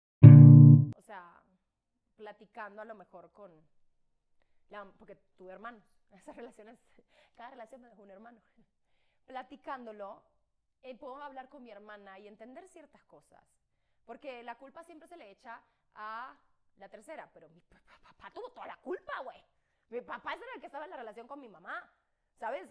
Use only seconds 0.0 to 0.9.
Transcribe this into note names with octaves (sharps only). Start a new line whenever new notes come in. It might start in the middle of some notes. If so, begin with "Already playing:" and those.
A#2 D3